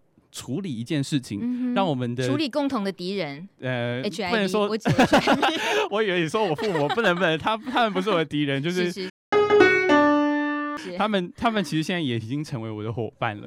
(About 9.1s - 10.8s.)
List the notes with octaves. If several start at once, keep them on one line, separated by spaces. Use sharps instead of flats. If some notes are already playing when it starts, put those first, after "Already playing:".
G#4
G#4
F#4
D4